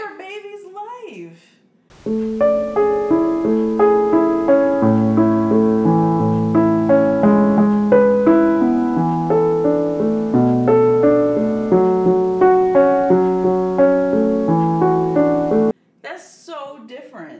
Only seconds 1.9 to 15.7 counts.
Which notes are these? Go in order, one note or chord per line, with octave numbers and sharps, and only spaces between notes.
A3
D5
G#4
E4
A3
G#4
E4
C#4
A2
E4
A3
E3
A2
E4
C#4
G#3
G#3
B4
E4
B3
E3
A4
D4
A3
B2
A4
D4
A3
F#3
F#3
F#4
C#4
F#3
F#3
C#4
A3
E3
F#4
D4
A3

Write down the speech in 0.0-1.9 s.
her baby's life.